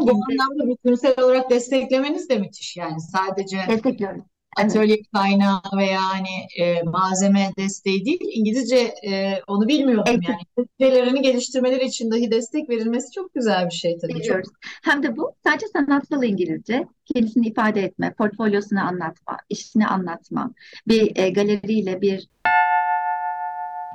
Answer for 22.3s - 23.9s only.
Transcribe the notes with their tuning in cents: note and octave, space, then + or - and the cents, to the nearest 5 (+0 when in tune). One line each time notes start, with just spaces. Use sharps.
F#5 -45 A5 +0